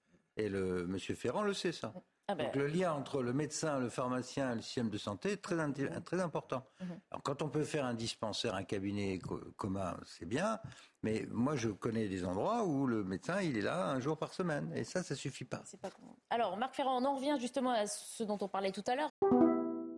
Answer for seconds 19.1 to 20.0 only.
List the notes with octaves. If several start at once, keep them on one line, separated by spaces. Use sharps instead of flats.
G4
B3
E4